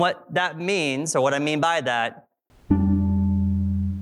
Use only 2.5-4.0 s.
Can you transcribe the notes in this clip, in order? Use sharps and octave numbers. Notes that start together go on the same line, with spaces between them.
F2 G3 D4